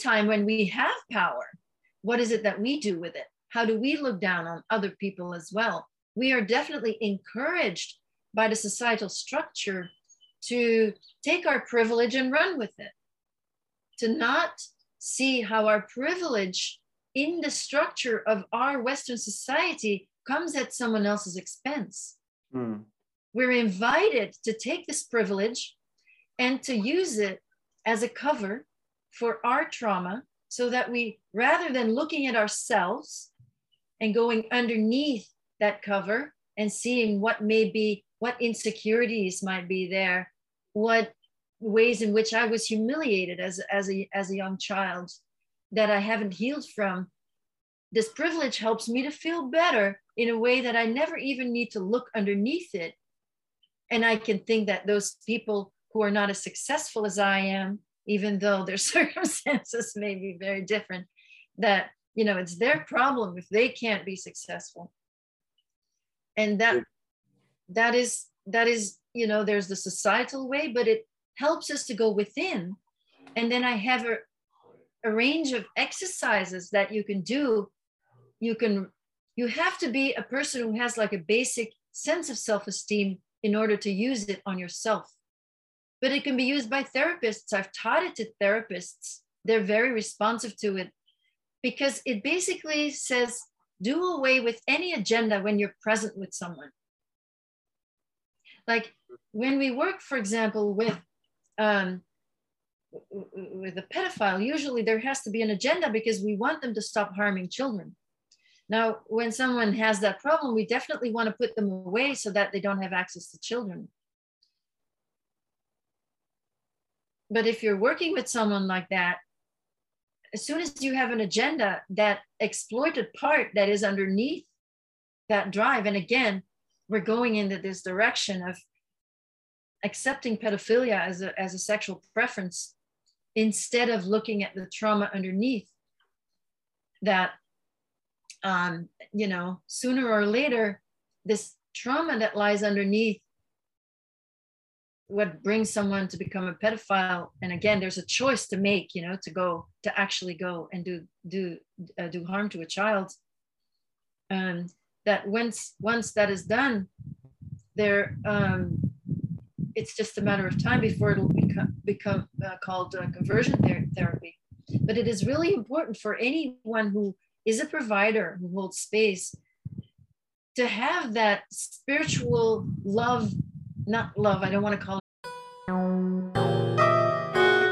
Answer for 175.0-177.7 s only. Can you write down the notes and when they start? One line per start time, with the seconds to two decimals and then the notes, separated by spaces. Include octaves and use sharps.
175.24 B4
175.68 F#3
176.35 A#2 C#3 E3 G4
176.78 D#5 E5 D6
177.35 A#2 F#4 G#4 F5 C6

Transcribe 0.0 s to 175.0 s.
time, when we have power, what is it that we do with it? How do we look down on other people as well? We are definitely encouraged by the societal structure to take our privilege and run with it, to not see how our privilege in the structure of our Western society comes at someone else's expense. Mm. We're invited to take this privilege and to use it as a cover for our trauma so that we, rather than looking at ourselves and going underneath that cover and seeing what may be, what insecurities might be there, what ways in which I was humiliated as, as, a, as a young child that I haven't healed from, this privilege helps me to feel better in a way that I never even need to look underneath it. And I can think that those people who are not as successful as I am, even though their circumstances may be very different, that you know it's their problem if they can't be successful. And that that is that is, you know, there's the societal way, but it helps us to go within. And then I have a, a range of exercises that you can do. You can you have to be a person who has like a basic sense of self-esteem in order to use it on yourself but it can be used by therapists. I've taught it to therapists. They're very responsive to it because it basically says do away with any agenda when you're present with someone. Like when we work, for example, with um, with a pedophile, usually there has to be an agenda because we want them to stop harming children. Now, when someone has that problem, we definitely want to put them away so that they don't have access to children. But if you're working with someone like that, as soon as you have an agenda, that exploited part that is underneath that drive, and again, we're going into this direction of accepting pedophilia as a, as a sexual preference instead of looking at the trauma underneath that um, you know sooner or later this trauma that lies underneath what brings someone to become a pedophile. And again there's a choice to make you know to go to actually go and do do uh, do harm to a child. And that once once that is done there um, it's just a matter of time before it'll become become uh, called uh, conversion ther- therapy. But it is really important for anyone who is a provider who holds space to have that spiritual love not love i don't want to call